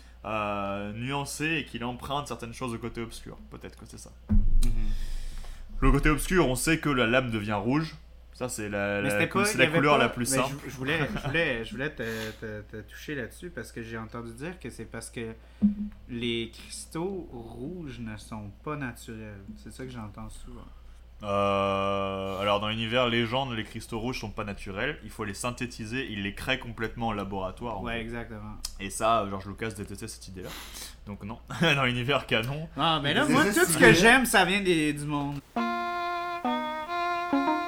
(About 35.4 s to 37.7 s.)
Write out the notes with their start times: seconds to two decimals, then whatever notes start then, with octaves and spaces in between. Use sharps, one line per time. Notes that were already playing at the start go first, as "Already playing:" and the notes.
35.56 A#3 F4
36.45 B3 D#4
36.88 F4
37.33 C#4 F4
37.47 D#4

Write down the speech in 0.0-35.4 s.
euh, nuancée et qu'il emprunte certaines choses au côté obscur. Peut-être que c'est ça. Mhm. Le côté obscur, on sait que la lame devient rouge. Ça, c'est la, la, pas- la couleur pas- la plus simple. Je, je voulais, je voulais, je voulais te, te- te toucher là-dessus parce que j'ai entendu dire que c'est parce que les cristaux rouges ne sont pas naturels. C'est ça que j'entends souvent. Euh, alors dans l'univers légende, les cristaux rouges sont pas naturels, il faut les synthétiser, il les crée complètement en laboratoire. en Ouais, fait. exactement. Et ça, George Lucas détestait cette idée-là. Donc non, dans l'univers canon. Ah, mais là, C'est moi, tout ce que j'aime, ça vient des, du monde.